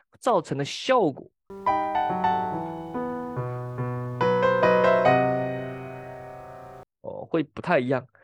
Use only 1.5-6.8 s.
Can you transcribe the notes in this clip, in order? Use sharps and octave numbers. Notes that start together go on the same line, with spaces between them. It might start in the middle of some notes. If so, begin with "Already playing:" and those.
Already playing: G3
D#4 G5 B5
F#5 A5
F#3
F#5 A5
E3
B3
B2
B2
F#3 B4
C5
F#3 B4 D#5
C5 E5
C3 D#5 F#5